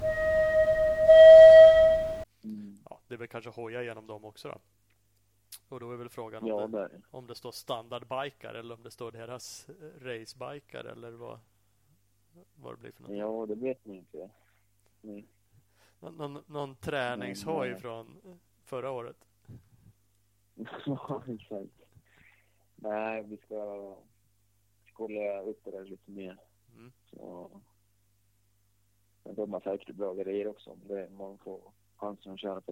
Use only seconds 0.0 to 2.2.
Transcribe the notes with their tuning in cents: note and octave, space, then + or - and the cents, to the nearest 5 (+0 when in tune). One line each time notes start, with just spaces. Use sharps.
D#5 +20
E5 -45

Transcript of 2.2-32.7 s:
Mm. ja, det är väl kanske hoja genom dem också då. Och då är väl frågan om, Ja, det, där. om det står standardbikar eller om det står deras eh, racebikar eller vad, vad det blir för något. Ja, det vet man inte. Nej. Någon, någon, någon träningshoj eh, från förra året. Ja, exakt. Nej, vi ska kolla upp det där lite mer. Mm. Så... Men de har säkert bra grejer också om det, man får chansen att köra på